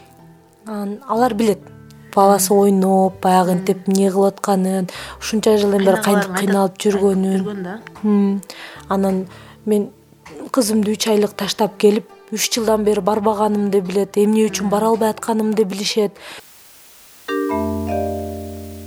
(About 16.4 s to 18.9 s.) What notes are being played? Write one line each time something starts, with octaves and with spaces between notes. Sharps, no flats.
D4 G4 A#4
F2 A3 E5 B5
G4 D5 D#5 F5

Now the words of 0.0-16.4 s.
алар билет. Баласы ойноп баягы интип эмне кылып атканын ушунча жылдан бери кантип кыйналып жүргөнүн. да. Анан мен кызымды үч айлык таштап келип үч жылдан бери барбаганымды билет эмне үчүн бара албай атканымды билишет.